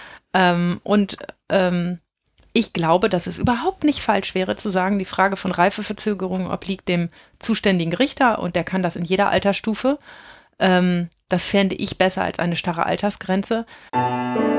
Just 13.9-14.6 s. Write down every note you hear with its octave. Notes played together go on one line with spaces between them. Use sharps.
B2 A5
A3 D4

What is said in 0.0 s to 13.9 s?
Ähm, und ähm, ich glaube, dass es überhaupt nicht falsch wäre zu sagen, die Frage von Reifeverzögerung obliegt dem zuständigen Richter und der kann das in jeder Altersstufe. Ähm, das fände ich besser als eine starre Altersgrenze.